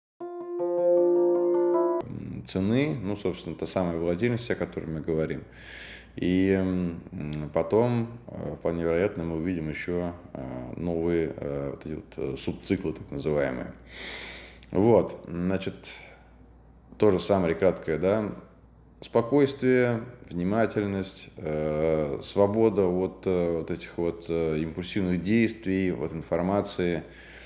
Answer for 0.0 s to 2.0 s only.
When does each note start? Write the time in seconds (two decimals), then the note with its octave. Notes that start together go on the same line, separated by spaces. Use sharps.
0.20 F4
0.40 F4
0.59 F3
0.77 F3
0.97 D4
1.15 A#3
1.35 F4
1.54 D4
1.74 E4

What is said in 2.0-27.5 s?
цены, ну, собственно, та самая волатильность, о которой мы говорим. И потом, э, вполне вероятно, мы увидим еще э, новые э, вот эти вот субциклы, так называемые. Вот, значит, то же самое краткое, да, спокойствие, внимательность, э, свобода от э, вот этих вот э, импульсивных действий, от информации.